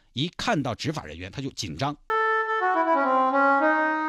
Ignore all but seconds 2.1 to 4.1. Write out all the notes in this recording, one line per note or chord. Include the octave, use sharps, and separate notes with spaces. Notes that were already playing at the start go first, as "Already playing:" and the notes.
Already playing: A4
A4
F#4
E4
E4
C#4
C4
C#4
D#4